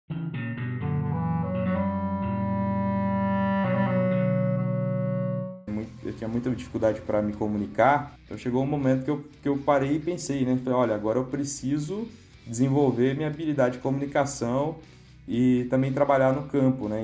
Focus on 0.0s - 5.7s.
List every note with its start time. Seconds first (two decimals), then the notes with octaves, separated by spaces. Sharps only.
0.10 C#3 E3
0.33 A#2 C#3
0.57 G2 B2
0.81 F#2 A#2 D3
1.02 D3
1.12 E3
1.44 F#3
1.54 A#2
1.65 G2 F#3
1.75 F#2 G3
2.22 F#2 A#2
3.64 G2 B2 F#3
3.75 G3
3.87 F#3
4.11 B2 D3
4.58 F#3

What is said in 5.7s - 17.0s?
muito, eu tinha muita dificuldade para me comunicar, então chegou um momento que eu, que eu parei e pensei, né? Falei, olha, agora eu preciso desenvolver minha habilidade de comunicação e também trabalhar no campo, né?